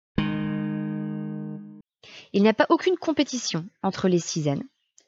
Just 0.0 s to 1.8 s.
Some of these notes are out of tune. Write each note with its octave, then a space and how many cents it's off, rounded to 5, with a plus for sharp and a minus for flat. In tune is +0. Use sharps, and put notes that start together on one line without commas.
D#3 -25 G#3 -15